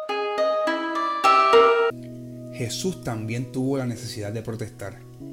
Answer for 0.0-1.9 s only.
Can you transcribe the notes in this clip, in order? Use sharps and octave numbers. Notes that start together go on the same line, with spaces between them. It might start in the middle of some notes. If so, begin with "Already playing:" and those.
Already playing: D#5
G#4
D#5
E4
D5
G4 E5
A#4